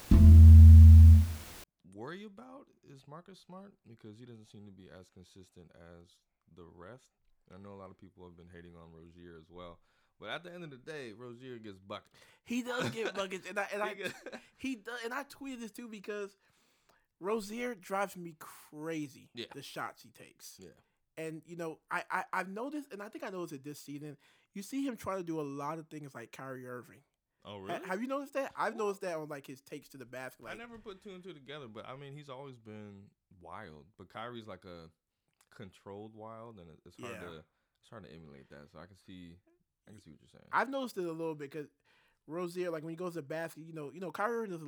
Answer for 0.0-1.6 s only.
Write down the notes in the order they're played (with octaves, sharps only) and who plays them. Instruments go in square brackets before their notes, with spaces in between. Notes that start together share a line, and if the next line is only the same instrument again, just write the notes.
[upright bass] E2 A3